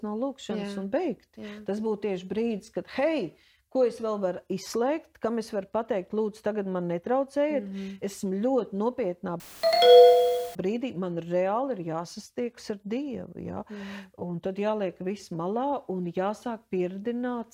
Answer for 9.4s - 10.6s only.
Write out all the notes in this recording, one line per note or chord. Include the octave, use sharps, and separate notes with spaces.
E5
F5
B4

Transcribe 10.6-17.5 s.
brīdī, man reāli ir jāsastiekas ar Dievu. Ja? Mm -hmm. Un tad jāliek viss malā un jāsāk pieredzināt